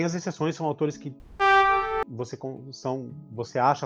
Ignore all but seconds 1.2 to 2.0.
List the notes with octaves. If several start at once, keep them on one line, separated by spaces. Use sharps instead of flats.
G4
A4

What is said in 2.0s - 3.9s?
você, são, você acha